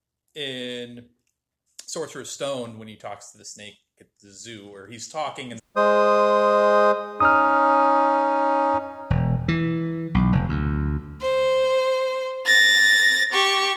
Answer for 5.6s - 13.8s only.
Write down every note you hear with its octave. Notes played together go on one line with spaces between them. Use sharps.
G#3 C5 D#6
C#4 D#4 D#6 F6
E1
E3
B1
F1
D2
C5
A6 A#6
G4 C#6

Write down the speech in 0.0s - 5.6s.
in Sorcerer's Stone when he talks to the snake at the zoo, where he's talking and